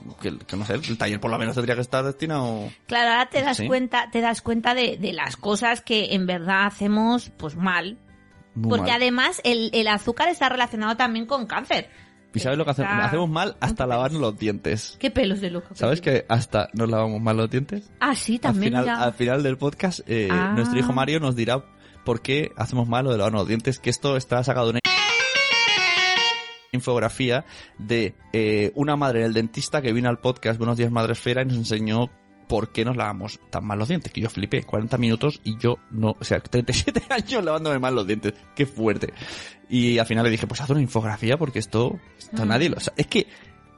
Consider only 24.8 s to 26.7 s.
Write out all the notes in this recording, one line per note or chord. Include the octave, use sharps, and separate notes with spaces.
F#4
G#4
A#4
C5
C#5
A#4
G#4
F#4
F4
F#4
A#4